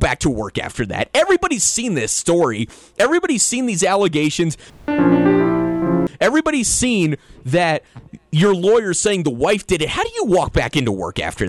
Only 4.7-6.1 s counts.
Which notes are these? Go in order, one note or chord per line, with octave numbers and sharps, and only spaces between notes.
D4
A#2 F3 C#4
D4
G4
E4
C#3 F3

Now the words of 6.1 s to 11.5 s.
Everybody's seen that your lawyer's saying the wife did it. How do you walk back into work after